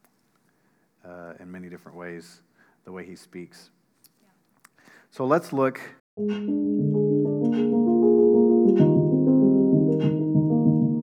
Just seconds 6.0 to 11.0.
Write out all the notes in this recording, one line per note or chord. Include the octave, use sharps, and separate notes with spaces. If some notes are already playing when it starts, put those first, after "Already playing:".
G#3
G#3
D4
G#3
D3
G#4
D4
D4
A#3
G#4
A#3
F4
G#4
G#4
A#3
F4
G3
D#3
D#3
C4
C4
G3
G3
D#3
A#4
D#3
D#4
D#3
A#3
D#3
D#3